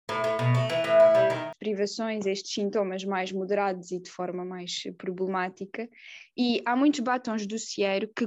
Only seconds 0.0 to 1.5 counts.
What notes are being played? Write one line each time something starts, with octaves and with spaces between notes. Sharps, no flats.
A2
A2
B2
A3
E3
A2
E4
G3
D#3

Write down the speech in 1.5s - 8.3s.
privações, estes sintomas mais moderados e de forma mais problemática, e há muitos batons do cieiro que